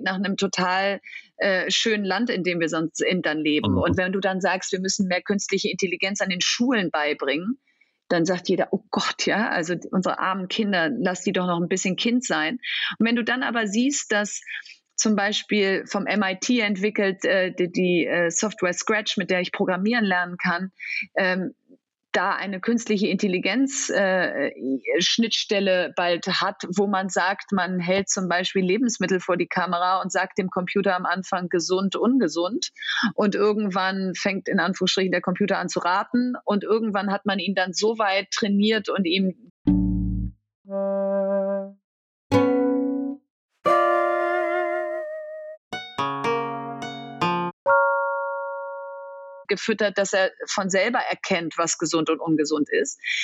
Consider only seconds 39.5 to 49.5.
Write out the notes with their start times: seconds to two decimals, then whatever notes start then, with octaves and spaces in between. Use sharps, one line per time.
39.67 A1 F#3 D4
40.68 G3
42.32 B3 C#4
43.66 F4 D5 D#5
45.73 F#5
45.98 C#3
46.24 A#3
46.82 F#5
47.21 F3
47.66 C#5 A#5 C#6 F6